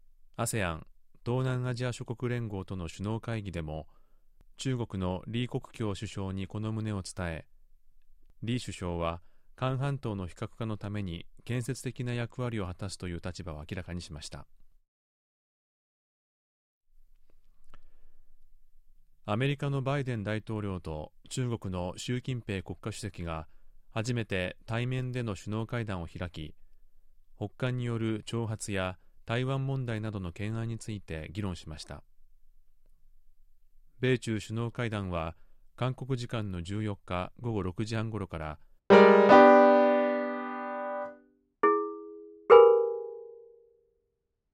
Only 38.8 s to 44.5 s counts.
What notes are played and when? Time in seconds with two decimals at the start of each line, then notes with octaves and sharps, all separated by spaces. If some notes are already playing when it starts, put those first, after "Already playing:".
38.90 G3 G#3 A#4 D5
39.29 B3 D4 G4
41.63 E4 G#4
42.50 G4 G#4 A#4 B4 G#5 B5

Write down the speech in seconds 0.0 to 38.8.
ASEAN 東南アジア諸国連合との首脳会議でも中国の李克強首相にこの旨を伝え李首相は韓半島の非核化のために建設的な役割を果たすという立場を明らかにしました。アメリカのバイデン大統領と中国の習近平国家主席が初めて対面での首脳会談を開き北韓による挑発や台湾問題などの懸案について議論しました。米中首脳会談は 韓国時間の14日午後6時半ごろから